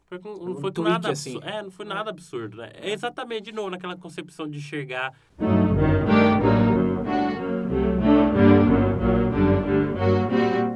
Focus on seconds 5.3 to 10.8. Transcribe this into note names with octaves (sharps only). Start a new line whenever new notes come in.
G2 F#3 A3 D#4
G1 F#2 D#3
G2 D#3 A3 D4 G4
A1 G2 F#3 A#3 D#4
G1 F#2 F#3
A2 G3 D4 F#4
F#2 F#3 A#3
C2 C3 F#3 A3
A2 A3 D4
G2 D3 G3 A#3 D4
G1 F#2 F#3
A#1 A#2 F#3
G1 F#2 D3 G3 D4
D2 D3 G3
G2 F#3 A#3 F#4
A#2 G3 C4 F#4